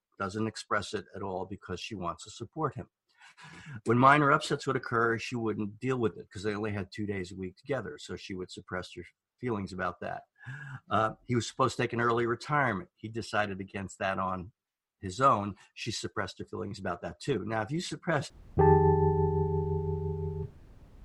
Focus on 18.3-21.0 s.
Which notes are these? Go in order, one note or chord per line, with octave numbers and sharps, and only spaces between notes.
F2 D#3 G4 G#4 A5